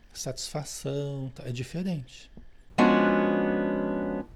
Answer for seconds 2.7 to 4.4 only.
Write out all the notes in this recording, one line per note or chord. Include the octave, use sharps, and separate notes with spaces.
F3 G#3 B3 C#4 D4 F#4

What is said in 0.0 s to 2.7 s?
satisfação, tá? é diferente.